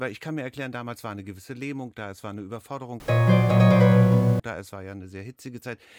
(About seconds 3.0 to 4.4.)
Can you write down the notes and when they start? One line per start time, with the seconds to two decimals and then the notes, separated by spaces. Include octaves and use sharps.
3.08 A#2 C#5 D#5
3.27 F#3 C5 D5
3.49 A#2 C#5 D#5
3.60 C#5 D#5
3.70 A#2 C5 D5
3.80 B4 C#5
3.91 B2
4.12 B3